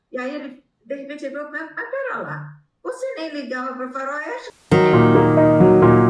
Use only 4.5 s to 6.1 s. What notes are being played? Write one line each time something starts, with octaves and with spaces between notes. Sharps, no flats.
D#3 F#3
A#2
A#3
D#4
F#3
A#2